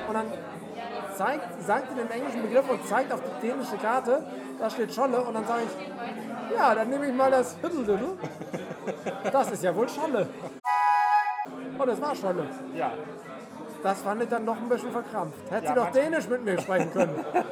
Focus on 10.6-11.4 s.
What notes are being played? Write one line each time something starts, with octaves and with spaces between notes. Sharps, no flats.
F#5 G#5 B5 D#6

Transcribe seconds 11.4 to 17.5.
Und es war Scholle. Ja. Das fand ich dann noch ein bisschen verkrampft. Hätte Ja, sie doch Dänisch mit mir sprechen können.